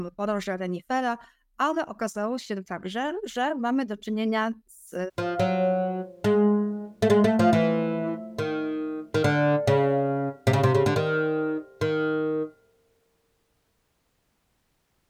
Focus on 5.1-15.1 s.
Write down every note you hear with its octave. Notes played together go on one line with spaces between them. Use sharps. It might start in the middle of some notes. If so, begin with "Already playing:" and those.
F3
F#3
G#3
A3
G#3
A3
F3
E3
D#3
D#3
D3
C#3
C3
C#3
C3
C#3
D3
D#3
D#3